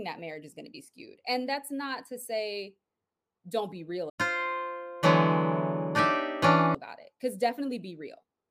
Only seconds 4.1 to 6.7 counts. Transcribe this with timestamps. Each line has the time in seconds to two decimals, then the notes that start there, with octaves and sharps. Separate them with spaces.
4.20 F4 C5
5.03 D3 E3 F#3 G#3 B3 E4
5.95 D4 D#4 G4 D5 E5
6.42 E3 C#4 D4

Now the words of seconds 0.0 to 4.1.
that marriage is going to be skewed and that's not to say don't be real